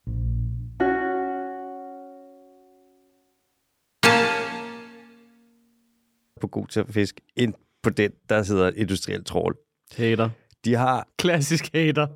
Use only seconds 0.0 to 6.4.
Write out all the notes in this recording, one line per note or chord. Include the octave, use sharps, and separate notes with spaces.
A#1
C#4 F#4
A#3 C#4 G#5 A5